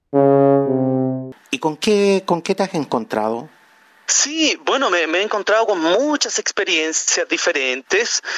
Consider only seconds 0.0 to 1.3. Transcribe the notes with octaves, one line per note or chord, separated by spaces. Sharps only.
C#3
C3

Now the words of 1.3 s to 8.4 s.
¿Y con qué, con qué te has encontrado? Sí, bueno, me, he encontrado con muchas experiencias diferentes